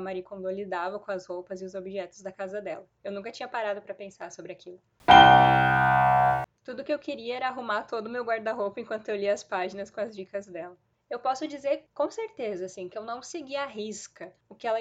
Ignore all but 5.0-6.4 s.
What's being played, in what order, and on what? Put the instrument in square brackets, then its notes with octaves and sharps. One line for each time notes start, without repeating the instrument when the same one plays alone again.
[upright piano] C2 G5 G7